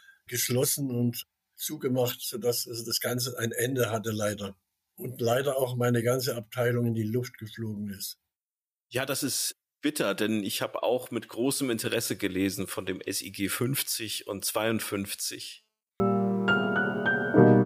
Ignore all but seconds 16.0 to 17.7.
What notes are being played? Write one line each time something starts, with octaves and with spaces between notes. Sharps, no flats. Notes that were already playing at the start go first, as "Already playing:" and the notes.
Already playing: A#2 G3 E6
F6
F#6
G6
B2 G3 A#3 D#4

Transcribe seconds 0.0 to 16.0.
geschlossen und zugemacht, sodass also das Ganze ein Ende hatte leider. Und leider auch meine ganze Abteilung in die Luft geflogen ist. Ja, das ist bitter, denn ich habe auch mit großem Interesse gelesen von dem SIG 50 und 52.